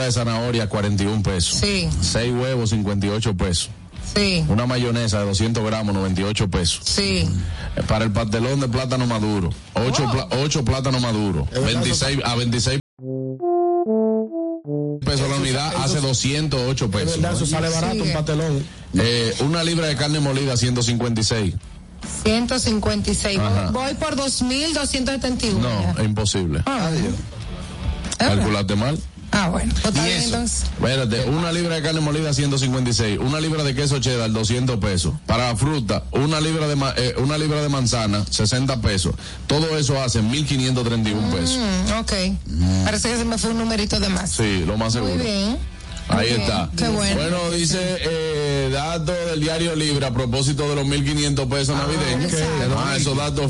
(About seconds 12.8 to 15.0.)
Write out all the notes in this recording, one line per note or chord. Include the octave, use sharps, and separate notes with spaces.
C3
F4
A3
E4
D3